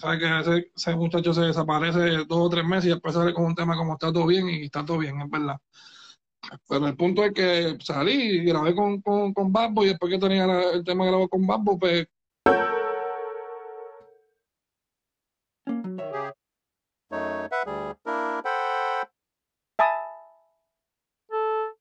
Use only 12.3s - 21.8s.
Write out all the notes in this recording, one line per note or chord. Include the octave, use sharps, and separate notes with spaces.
A4 A#4 C#5 F#5 E6 G6
A#3 C#4
F#3
D#3 C#5 E5
C#3 G4 G#4
F#2 A3 D#4 C#5
B4 E5 F#5
D2 G3 G#4
A#3 D4 E4 A#4
A4 C5 F#5 G5 B5
E5 G#5 A5 B5 D#6
A4